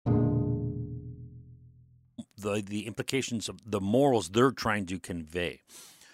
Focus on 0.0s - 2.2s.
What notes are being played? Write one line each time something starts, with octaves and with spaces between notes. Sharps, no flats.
E1 A#2 D3 G#3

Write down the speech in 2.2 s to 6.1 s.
the, the implications of the morals they're trying to convey.